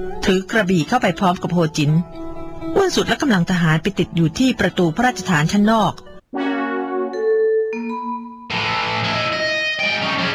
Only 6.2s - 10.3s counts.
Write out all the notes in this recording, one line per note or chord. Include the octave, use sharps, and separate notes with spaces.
A#3 C#4 F#4
A4
A#3
B5
A2 E3
E4 D#5
D#5
G#3 G5
C#4 D#4
G3 G#4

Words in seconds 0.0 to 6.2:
ถือกระบี่เข้าไปพร้อมกับโฮจินอ้วนสุดและกำลังทหารไปติดอยู่ที่ประตูพระราชฐานชั้นนอก